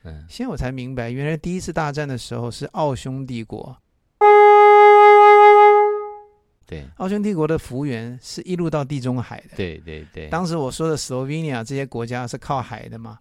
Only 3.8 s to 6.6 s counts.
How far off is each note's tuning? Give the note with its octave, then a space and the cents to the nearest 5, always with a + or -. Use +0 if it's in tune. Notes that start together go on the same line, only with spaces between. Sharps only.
G#4 +0